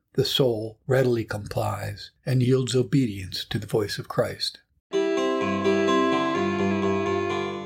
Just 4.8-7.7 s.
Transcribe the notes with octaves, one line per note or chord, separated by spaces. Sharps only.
G3 E4
C4
G2
G3 E4
C4
D3
G2 F4
G2
E4
G2
G2 F4
D3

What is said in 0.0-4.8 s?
the soul readily complies and yields obedience to the voice of Christ.